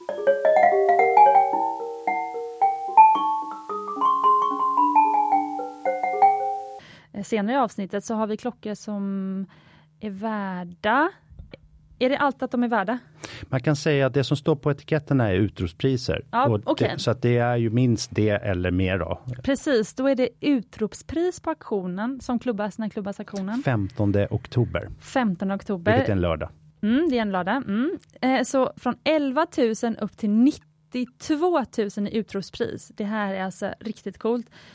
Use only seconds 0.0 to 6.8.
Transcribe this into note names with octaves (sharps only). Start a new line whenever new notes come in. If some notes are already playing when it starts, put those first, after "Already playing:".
Already playing: F4
D5
G#4
C#5
C#5 D#5
F#5
F5
G4
F5
A#4 F#5
G#5
C#5
G5
E4
A#4
E4 F#5
A#4
A4 G5
F#4
A5
D#4 C#6
D#4
E6
G#4 D#6
D6
C#4
C6
C#6
G#4 C6
C#6
C#4
C6
D4 B5
A5
G#4
G#5
D4 G5
B4
C5 F#5
F#5
G#4
G5
C5